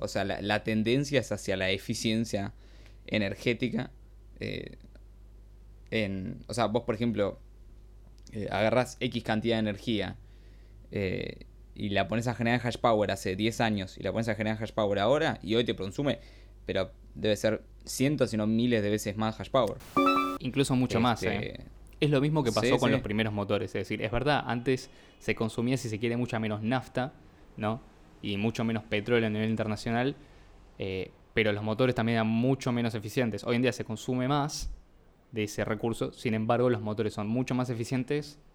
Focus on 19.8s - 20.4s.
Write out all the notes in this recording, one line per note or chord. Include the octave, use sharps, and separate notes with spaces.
C#4 F#4 C#5 D6
E6
D6